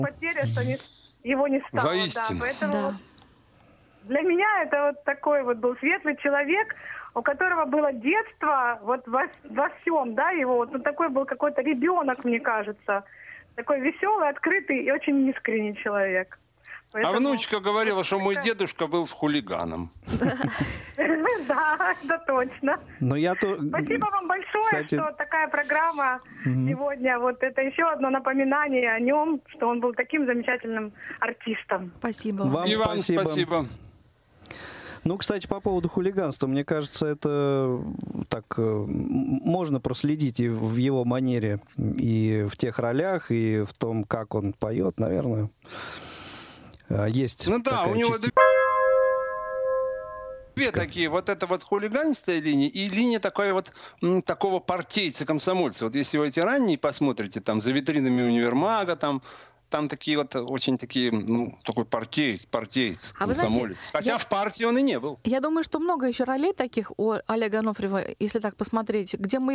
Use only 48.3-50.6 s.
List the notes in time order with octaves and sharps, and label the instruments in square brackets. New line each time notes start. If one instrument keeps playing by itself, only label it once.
[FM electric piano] C5 D#5 C6 E6 G#6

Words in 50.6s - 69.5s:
две такие. Вот это вот хулиганистая линия и линия такой вот такого партейца-комсомольца. Вот если вы эти ранние посмотрите, там за витринами универмага, там там такие вот очень такие, ну, такой партиец, партиец, А вы знаете, комсомолец. Хотя я- в партии он и не был. Я думаю, что много еще ролей таких у Олега Анофриева, если так посмотреть, где мы